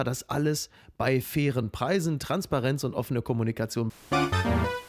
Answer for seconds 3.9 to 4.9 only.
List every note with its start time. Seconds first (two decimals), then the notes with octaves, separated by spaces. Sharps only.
4.11 D2 C#4 F4 F#5 D6 D#7
4.32 F#2 A4 D#6 G6 A6
4.45 E2 A2 G3 A#3
4.64 B4